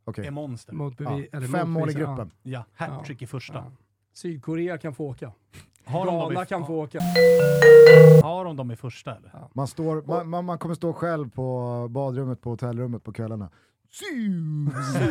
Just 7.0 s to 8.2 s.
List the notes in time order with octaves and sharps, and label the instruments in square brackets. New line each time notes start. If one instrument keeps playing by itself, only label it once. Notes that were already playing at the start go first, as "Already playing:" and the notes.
Already playing: [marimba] F3
B4
D3
A#4
D#3 B4